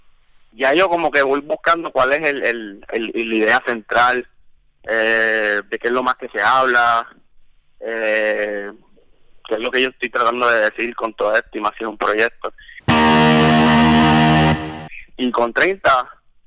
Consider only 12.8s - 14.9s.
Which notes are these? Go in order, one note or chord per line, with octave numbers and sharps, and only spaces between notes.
D#2 A#3